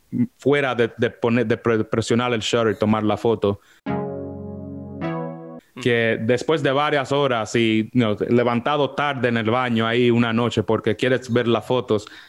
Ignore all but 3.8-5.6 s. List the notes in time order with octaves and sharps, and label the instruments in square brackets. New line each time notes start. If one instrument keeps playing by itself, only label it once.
[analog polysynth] F#2 C#3 G#3 C#4
E3 B3 E4 C#5